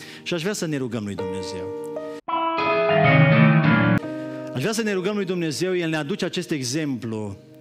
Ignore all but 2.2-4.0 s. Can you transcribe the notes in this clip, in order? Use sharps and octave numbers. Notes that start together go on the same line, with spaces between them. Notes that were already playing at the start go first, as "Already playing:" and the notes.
E4
G#4 E5
G2 D#3 F5
C3 D#3 E3 C#5 D#5
D#3 E3 A3
A#2 E3 F#3 A#3 D4